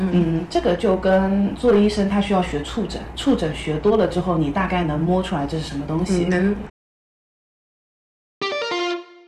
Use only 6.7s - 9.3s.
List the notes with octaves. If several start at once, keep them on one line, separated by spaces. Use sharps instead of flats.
G4
D5
A#4
F4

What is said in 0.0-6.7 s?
嗯，这个就跟做医生他需要学触诊，触诊学多了之后，你大概能摸出来这是什么东西，能